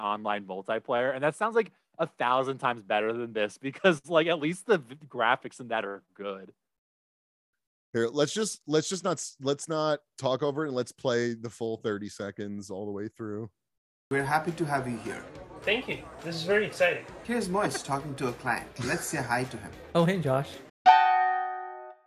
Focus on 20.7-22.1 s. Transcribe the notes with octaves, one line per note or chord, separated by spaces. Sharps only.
F#4 D#5 G5 A5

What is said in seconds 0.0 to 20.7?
online multiplayer, and that sounds like a thousand times better than this because like at least the graphics in that are good. Here, let's just let's just not let's not talk over it and let's play the full 30 seconds all the way through. We're happy to have you here. Thank you. This is very exciting. Here's Moise talking to a client. Let's say hi to him. Oh, hey, Josh.